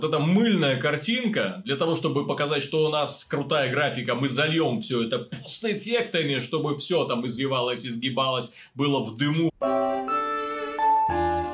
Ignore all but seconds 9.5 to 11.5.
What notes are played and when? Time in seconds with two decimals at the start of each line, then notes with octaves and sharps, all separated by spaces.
9.62 C4 G4 C#5 E5
10.08 D4 A4 E6
10.79 A5
11.09 E2 D4 F4 G#5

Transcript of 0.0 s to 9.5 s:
эта мыльная картинка, для того, чтобы показать, что у нас крутая графика, мы зальем все это постэффектами, чтобы все там извивалось, изгибалось, было в дыму,